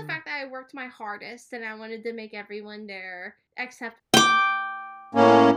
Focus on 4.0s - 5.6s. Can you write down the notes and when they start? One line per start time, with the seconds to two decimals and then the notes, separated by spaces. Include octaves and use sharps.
4.14 G5 D6
5.15 A2 A#3 C#4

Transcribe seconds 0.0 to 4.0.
the fact that I worked my hardest and I wanted to make everyone there accept